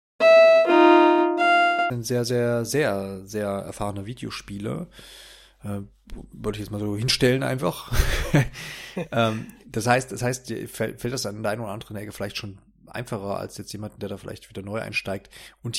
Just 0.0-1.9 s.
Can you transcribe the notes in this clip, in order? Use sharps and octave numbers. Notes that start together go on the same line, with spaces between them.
E5
D#4 F4
F5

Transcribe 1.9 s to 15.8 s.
ein sehr, sehr, sehr, sehr erfahrener Videospieler. Äh, wollte ich jetzt mal so hinstellen einfach. ähm, das heißt, das heißt, fällt, das an der einen oder anderen Ecke vielleicht schon einfacher als jetzt jemand, der da vielleicht wieder neu einsteigt und